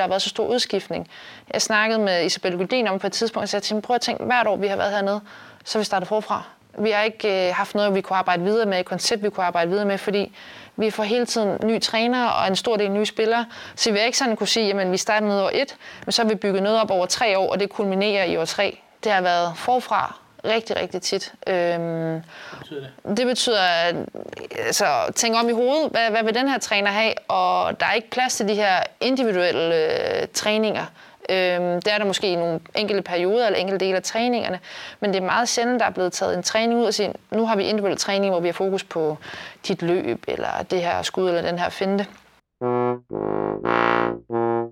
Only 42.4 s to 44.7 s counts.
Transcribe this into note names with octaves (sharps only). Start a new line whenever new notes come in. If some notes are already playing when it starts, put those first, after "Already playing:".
B2
G#1
A#1
A#2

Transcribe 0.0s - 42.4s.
har været så stor udskiftning. Jeg snakkede med Isabel Guldin om på et tidspunkt, og sagde til hende, prøv at tænke, hvert år vi har været hernede, så vi startet forfra. Vi har ikke øh, haft noget, vi kunne arbejde videre med, et koncept, vi kunne arbejde videre med, fordi vi får hele tiden nye trænere og en stor del nye spillere. Så vi har ikke sådan kunne sige, at vi starter ned over et, men så har vi bygget noget op over tre år, og det kulminerer i år tre. Det har været forfra rigtig, rigtig tit. Øhm, betyder det? det betyder, at altså, tænke om i hovedet, hvad, hvad vil den her træner have? Og der er ikke plads til de her individuelle øh, træninger. Øhm, det er der måske i nogle enkelte perioder eller enkelte dele af træningerne, men det er meget sjældent, der er blevet taget en træning ud og sige, nu har vi individuel træning, hvor vi har fokus på dit løb, eller det her skud, eller den her finte.